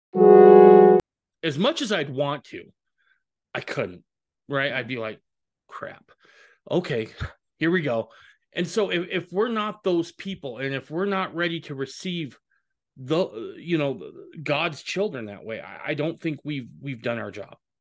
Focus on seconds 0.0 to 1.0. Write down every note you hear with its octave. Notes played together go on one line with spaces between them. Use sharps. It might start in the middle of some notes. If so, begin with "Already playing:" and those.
F3 G3 G#3 F#4 G#4 B4